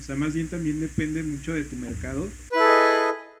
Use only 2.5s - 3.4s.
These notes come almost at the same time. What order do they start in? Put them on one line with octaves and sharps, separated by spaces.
B4 E4 A4 G#4 D#5